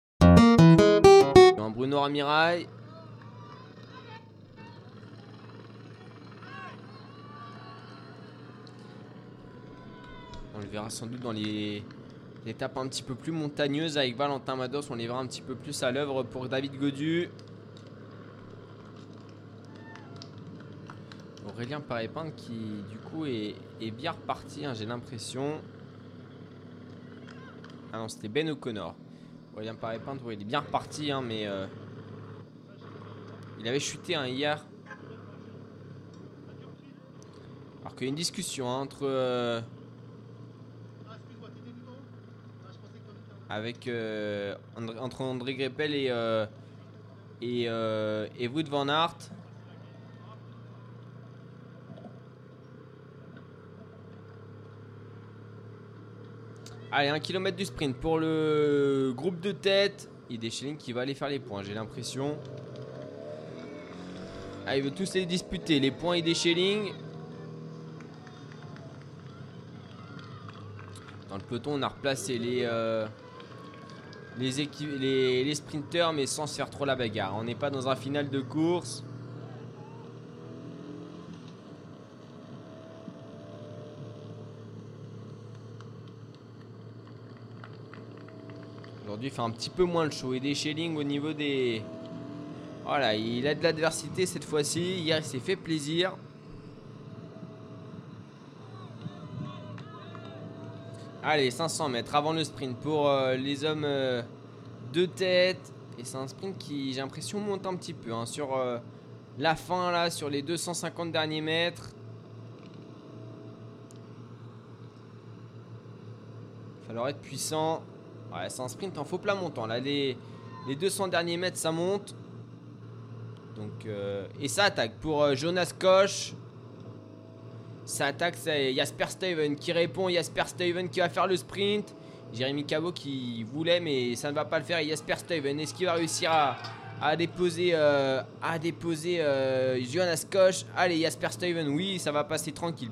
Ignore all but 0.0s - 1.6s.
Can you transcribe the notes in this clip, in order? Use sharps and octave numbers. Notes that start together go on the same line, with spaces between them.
F2
A#3
E3
G#3
G4
C#3
F#4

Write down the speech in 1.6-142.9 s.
Hein. Bruno Ramirail. On le verra sans doute dans les étapes un petit peu plus montagneuses avec Valentin Mados. On les verra un petit peu plus à l'œuvre pour David Godu. Aurélien Parépin qui du coup est, bien reparti, hein, j'ai l'impression. Ah non, c'était Ben O'Connor. Aurélien Parépin, ouais, il est bien reparti, hein, mais euh, il avait chuté hein, hier. Alors qu'il y a une discussion hein, entre euh, avec euh, André- entre André Greppel et euh, et, euh, et Wout van Aert. Allez, un kilomètre du sprint pour le groupe de tête. Et Deschelling qui va aller faire les points, j'ai l'impression. Ah, ils veulent tous les disputer. Les points et Deschelling. Dans le peloton, on a replacé les, euh, les, les, les sprinteurs, mais sans se faire trop la bagarre. On n'est pas dans un final de course. Il fait un petit peu moins le show. Et des Schelling au niveau des. Voilà, il a de l'adversité cette fois-ci. Hier, il s'est fait plaisir. Allez, 500 mètres avant le sprint pour euh, les hommes euh, de tête. Et c'est un sprint qui, j'ai l'impression, monte un petit peu hein, sur euh, la fin, là, sur les 250 derniers mètres. Il falloir être puissant. Ouais, c'est un sprint en faux plat montant. Là, les, les 200 derniers mètres, ça monte. Donc, euh, et ça attaque pour euh, Jonas Koch. Ça attaque, c'est Jasper Steven qui répond. Jasper Steven qui va faire le sprint. Jérémy Cabot qui voulait, mais ça ne va pas le faire. Et Jasper Steven, est-ce qu'il va réussir à, à déposer, euh, à déposer euh, Jonas Koch? Allez, Jasper Steven, oui, ça va passer tranquille.